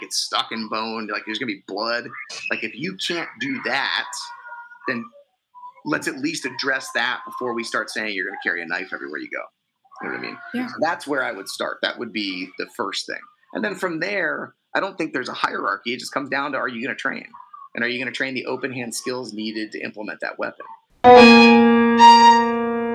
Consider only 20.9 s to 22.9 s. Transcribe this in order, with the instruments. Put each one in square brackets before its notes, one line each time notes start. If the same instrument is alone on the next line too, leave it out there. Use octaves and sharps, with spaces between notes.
[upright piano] B3
[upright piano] A#3 [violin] G#5
[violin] A#5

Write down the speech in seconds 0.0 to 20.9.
get stuck in bone, like there's going to be blood. Like if you can't do that, then let's at least address that before we start saying you're going to carry a knife everywhere you go. You know what I mean? Yeah. That's where I would start. That would be the first thing. And then from there, I don't think there's a hierarchy. It just comes down to are you going to train? And are you going to train the open hand skills needed to implement that weapon?